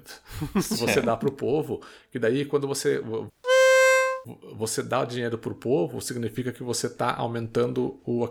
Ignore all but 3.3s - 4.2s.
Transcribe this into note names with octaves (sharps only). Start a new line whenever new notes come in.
C5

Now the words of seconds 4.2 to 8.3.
você dá dinheiro para o povo, significa que você está aumentando o uh,